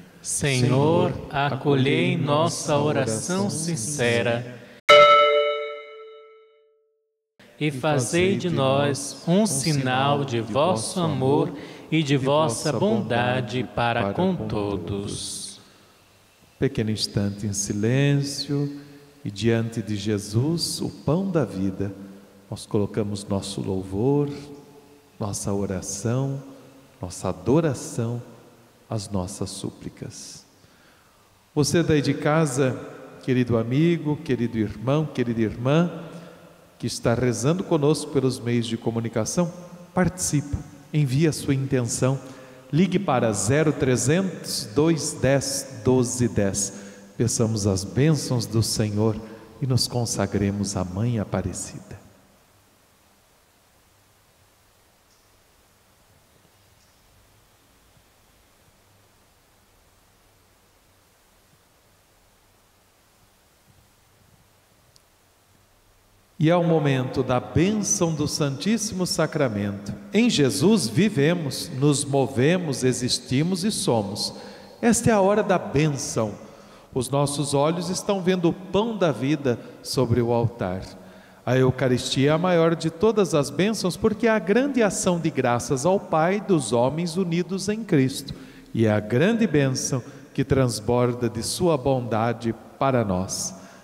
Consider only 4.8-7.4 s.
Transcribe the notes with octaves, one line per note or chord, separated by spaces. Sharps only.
A4 D5 E6 C7 C#7